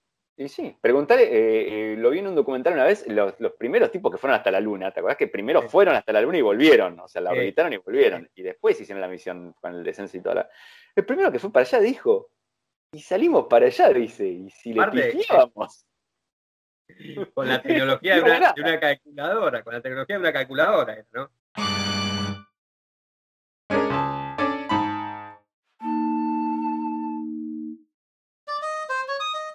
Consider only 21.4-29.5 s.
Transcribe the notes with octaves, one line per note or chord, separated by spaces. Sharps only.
G2 G#3 D6 F#6
G#3 C#4 D4 G#4 A#4
C#2 A5
C#4 D4 A4 D5
G#2 A5 B5
A#3 D#4 A5
D5
D#5
C5
C#5
D#6
D#5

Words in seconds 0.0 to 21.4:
Y sí, preguntarle, eh, eh, lo vi en un documental una vez, los, primeros tipos que fueron hasta la Luna, ¿te acuerdas que primero fueron hasta la Luna y volvieron? O sea, la orbitaron y volvieron. Y después hicieron la misión con el descenso y toda El primero que fue para allá dijo, y salimos para allá, dice, y si le pifiábamos. Con la tecnología de una, de una, calculadora, con la tecnología de una calculadora, ¿no?